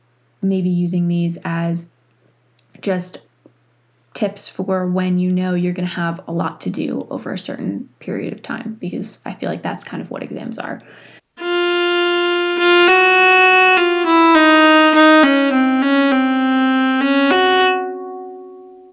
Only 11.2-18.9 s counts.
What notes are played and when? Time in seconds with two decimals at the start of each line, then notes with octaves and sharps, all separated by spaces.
11.41 F4
12.59 F4
12.88 F#4
13.77 F4
14.06 E4
14.35 D#4
14.95 D#4
15.23 C#4
15.53 C4
15.82 C#4
16.11 C4
17.00 C#4
17.30 F#4